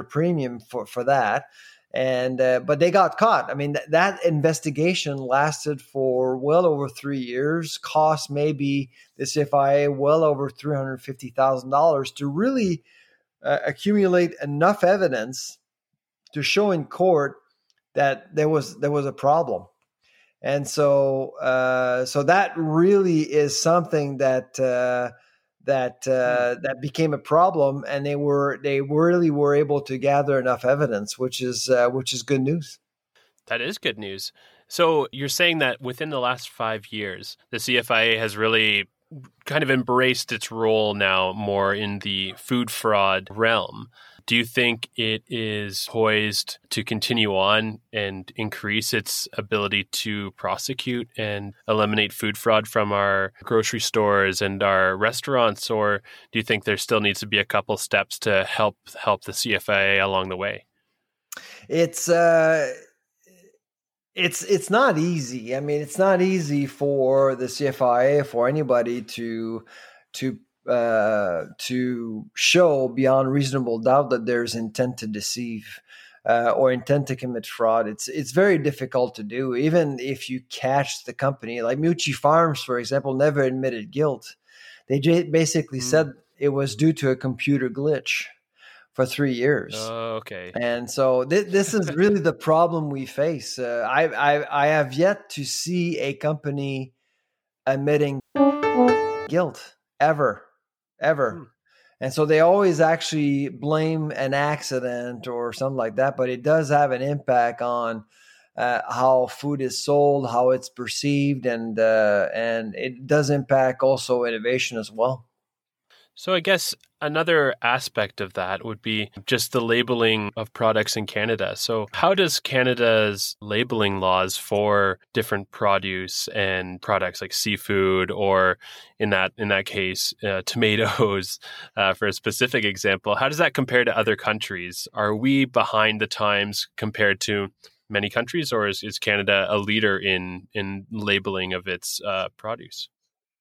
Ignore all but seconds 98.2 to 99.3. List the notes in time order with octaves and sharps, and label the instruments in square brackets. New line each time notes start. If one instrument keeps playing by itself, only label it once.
[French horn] C#4 [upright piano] D4
[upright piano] A4
[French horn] B3
[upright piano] A4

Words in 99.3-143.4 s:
guilt ever, ever. Hmm. And so they always actually blame an accident or something like that, but it does have an impact on uh, how food is sold, how it's perceived, and uh, and it does impact also innovation as well. So I guess another aspect of that would be just the labeling of products in Canada. So how does Canada's labeling laws for different produce and products like seafood or in that in that case uh, tomatoes uh, for a specific example, how does that compare to other countries? Are we behind the times compared to many countries or is, is Canada a leader in in labeling of its uh, produce?